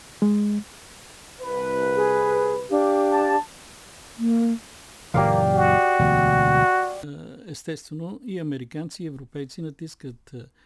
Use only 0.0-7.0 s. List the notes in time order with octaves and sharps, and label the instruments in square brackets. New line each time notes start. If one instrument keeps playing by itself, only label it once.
[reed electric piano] G#3
[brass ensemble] C2 B4
[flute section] G#4
D4 G4 F5
[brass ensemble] A5
[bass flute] A#3
[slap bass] F#1 A#2 E3 [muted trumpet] A#3 [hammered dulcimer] G4 D5 F5
[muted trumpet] F#4
[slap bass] E1 D2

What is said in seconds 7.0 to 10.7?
естествено и американци, и европейци натискат